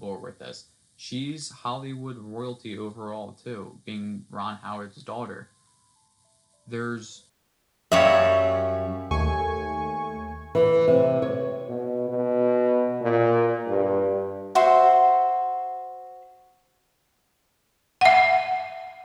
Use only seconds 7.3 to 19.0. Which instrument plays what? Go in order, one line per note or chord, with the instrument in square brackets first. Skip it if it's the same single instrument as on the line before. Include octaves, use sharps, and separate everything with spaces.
[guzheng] F#2 G3 C#5 [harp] E5 F5
[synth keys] D#2 A3 G#5 C#6
[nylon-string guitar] E3
C3
C#5
[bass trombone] B2
B2
A#2
G2
[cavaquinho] F#4 C5 E5 C6
[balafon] E5 F#5